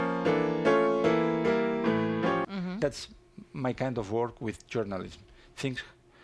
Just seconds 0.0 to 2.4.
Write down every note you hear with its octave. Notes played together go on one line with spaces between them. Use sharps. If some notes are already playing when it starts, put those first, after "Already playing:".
Already playing: F3 A#3 C#4 F4
E3 A#3 D4 A4
A3 C#4 F4 A4 C#5
E3 A#3 E4 A4
G3 A#3 E4 A#4
A2 E3 A3
F3 C#4 G4 C#5